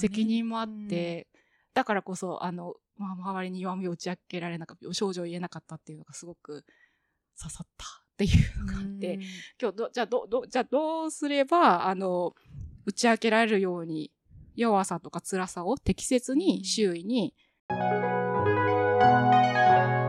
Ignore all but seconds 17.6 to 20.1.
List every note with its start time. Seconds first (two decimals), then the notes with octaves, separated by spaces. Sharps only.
17.70 B2 F#3 G#5
17.81 F#5
17.91 G#4
18.03 B4
18.34 G#2 G#3 B4
18.46 G#4
18.56 B4
18.67 F#5
19.00 B2 G#3 F#5
19.32 D#5
19.43 F#5
19.55 G#5
19.66 G#3 F#5
19.69 B2
19.76 C#5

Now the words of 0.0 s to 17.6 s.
責任もあって、だからこそ、あの、まあ、周りに弱みを打ち明けられなかった、症状を言えなかったっていうのがすごく刺さったっていうのがあって、今日ど、じゃあど、ど、じゃあどうすれば、あの、打ち明けられるように、弱さとか辛さを適切に周囲に